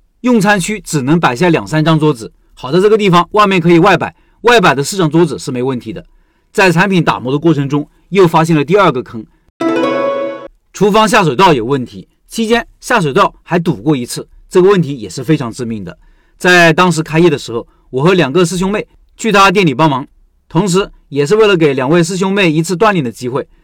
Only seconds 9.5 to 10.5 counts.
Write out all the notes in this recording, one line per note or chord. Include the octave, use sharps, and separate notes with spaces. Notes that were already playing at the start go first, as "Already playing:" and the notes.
E4
A4
B4
C#5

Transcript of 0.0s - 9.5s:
用餐区只能摆下两三张桌子。好在这个地方外面可以外摆，外摆的四张桌子是没问题的。在产品打磨的过程中，又发现了第二个坑：